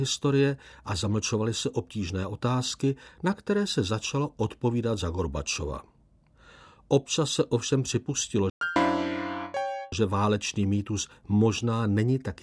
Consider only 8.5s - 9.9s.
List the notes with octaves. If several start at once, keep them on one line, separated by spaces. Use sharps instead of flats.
F6 G6
F#2 D4 E4 C5 F5 B5
C#5 G5